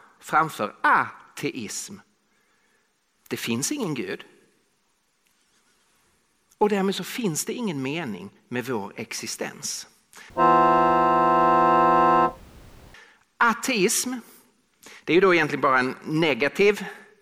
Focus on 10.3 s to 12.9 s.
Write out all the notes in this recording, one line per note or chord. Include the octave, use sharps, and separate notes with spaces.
E3 B3 F4 C5 E5 A#5